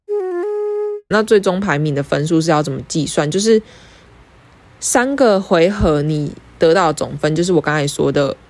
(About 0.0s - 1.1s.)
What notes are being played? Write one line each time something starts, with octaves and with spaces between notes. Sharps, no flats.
G#4
F#4
F4
G#4